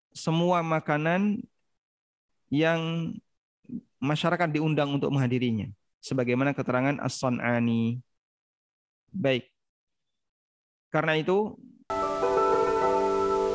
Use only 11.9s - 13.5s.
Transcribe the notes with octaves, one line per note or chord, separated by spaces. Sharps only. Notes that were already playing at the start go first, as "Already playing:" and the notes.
Already playing: G3 D4 E5 A5
D5
G3 D4 B4
A4
A4
B4
G3 D4 E5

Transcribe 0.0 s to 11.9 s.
semua makanan yang masyarakat diundang untuk menghadirinya. Sebagaimana keterangan As-San'ani. Baik. Karena itu